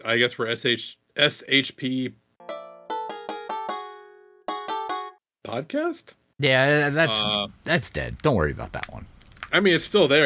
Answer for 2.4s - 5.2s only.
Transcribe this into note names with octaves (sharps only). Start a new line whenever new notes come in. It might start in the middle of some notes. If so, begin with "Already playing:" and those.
Already playing: F3 A#3
D5 E5
A4 B4
G#4 A#4
G#4 A#4
G4 A4
F#4 G#4
F#4 G#4
G4 A4
F#4 G#4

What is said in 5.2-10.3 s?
podcast. Yeah, that's Uh, that's dead. Don't worry about that one. I mean, it's still there.